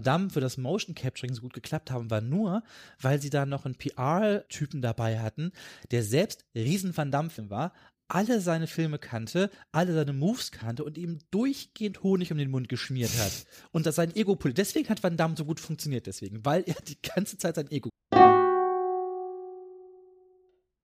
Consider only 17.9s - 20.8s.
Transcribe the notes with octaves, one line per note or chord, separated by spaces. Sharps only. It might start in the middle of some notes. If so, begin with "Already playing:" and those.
F#4 G4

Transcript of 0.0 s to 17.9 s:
Damme für das Motion Capturing so gut geklappt haben, war nur, weil sie da noch einen PR-Typen dabei hatten, der selbst riesen Van Damme-Film war, alle seine Filme kannte, alle seine Moves kannte und ihm durchgehend Honig um den Mund geschmiert hat. Und das sein Ego -Pult. Deswegen hat Van Damme so gut funktioniert, deswegen, weil er die ganze Zeit sein Ego